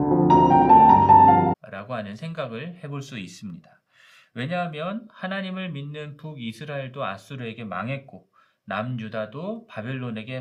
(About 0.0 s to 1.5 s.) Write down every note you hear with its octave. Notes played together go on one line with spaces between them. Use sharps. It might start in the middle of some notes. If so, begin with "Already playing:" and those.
Already playing: D2 D3
F3
D2 A#5
D2 G5
D3 A5
G2 A#5
D3 A5
F3 F5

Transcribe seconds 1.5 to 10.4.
라고 하는 생각을 해볼 수 있습니다. 왜냐하면 하나님을 믿는 북이스라엘도 아수르에게 망했고, 남유다도 바벨론에게